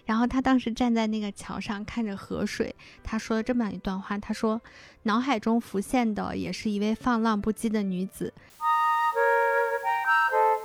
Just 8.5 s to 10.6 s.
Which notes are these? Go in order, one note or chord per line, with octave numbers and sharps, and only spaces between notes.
A#5 D#6
A#4 C#5
G5 A#5
A#5 E6 G6
A4 C5 D#5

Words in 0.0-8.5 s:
然后他当时站在那个桥上看着河水，他说了这么样一段话：他说，脑海中浮现的也是一位放浪不羁的女子，